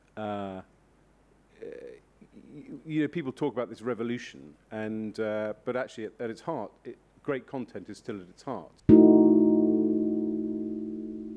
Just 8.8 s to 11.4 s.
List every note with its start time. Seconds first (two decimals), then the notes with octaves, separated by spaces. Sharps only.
8.89 A3 D#4 E4 F#4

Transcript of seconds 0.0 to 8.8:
uh, you, know, people talk about this revolution, and uh, but actually, at, at its heart, it, great content is still at its heart.